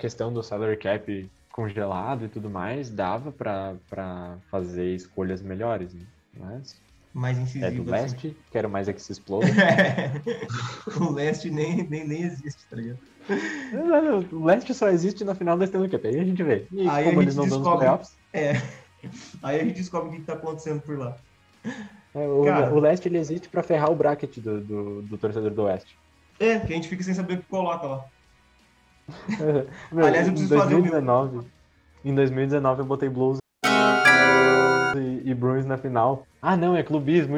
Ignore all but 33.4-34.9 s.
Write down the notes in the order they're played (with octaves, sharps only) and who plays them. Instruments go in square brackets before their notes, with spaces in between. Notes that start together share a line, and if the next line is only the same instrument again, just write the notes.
[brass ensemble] C3 D#3 G#3 [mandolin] A3 D#5 E5 [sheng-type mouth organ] F#5 F6
[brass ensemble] E2 C3 [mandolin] D5 B5 [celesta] G#6 D7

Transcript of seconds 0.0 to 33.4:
questão do salary cap congelado e tudo mais, dava pra, pra fazer escolhas melhores, né? Mas Mais é do assim. leste, quero mais é que se exploda. o leste nem, nem, nem existe, tá ligado? o leste só existe na final da Stanley Cup, aí a gente vê. E Aí a como gente eles não dão nos descobre. playoffs, É. Aí a gente descobre o que que tá acontecendo por lá. é, o, Cara. o leste ele existe pra ferrar o bracket do, do, do torcedor do oeste. É, que a gente fica sem saber o que coloca lá. Meu, Aliás, eu preciso fazer o meu. 2019, em 2019 eu botei Blues